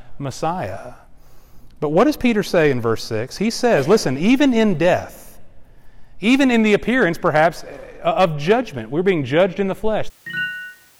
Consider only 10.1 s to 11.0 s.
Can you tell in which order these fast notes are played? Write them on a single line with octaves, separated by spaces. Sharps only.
A#6 F#7 F#6 F7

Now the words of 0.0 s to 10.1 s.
Messiah. But what does Peter say in verse 6? He says, listen, even in death, even in the appearance perhaps of judgment, we're being judged in the flesh.